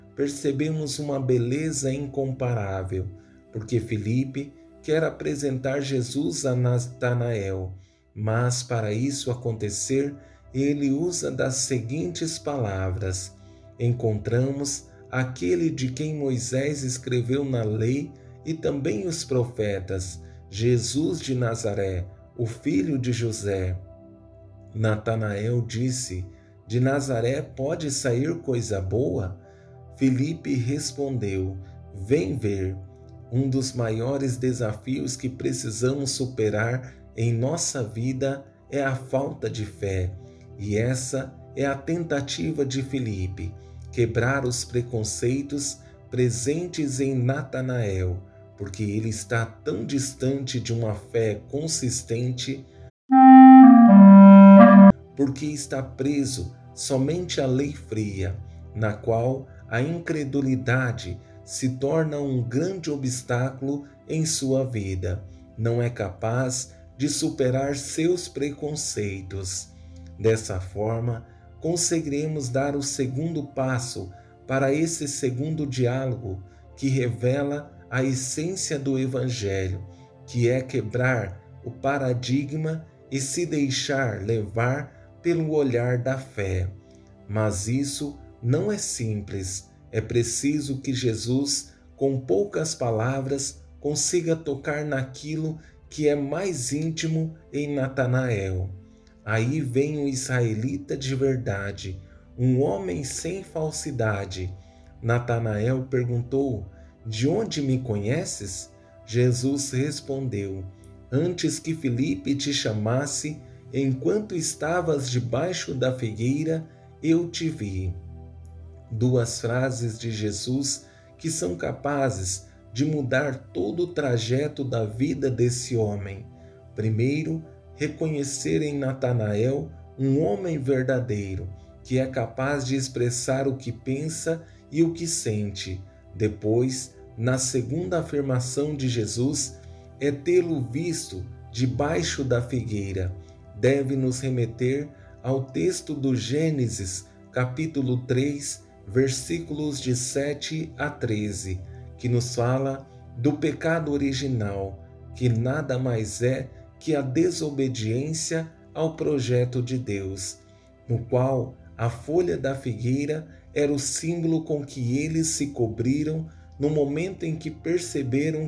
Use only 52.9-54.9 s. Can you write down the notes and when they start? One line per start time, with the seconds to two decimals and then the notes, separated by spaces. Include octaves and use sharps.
53.11 C4
53.62 A#3
53.88 G3
54.59 A#3
54.65 G3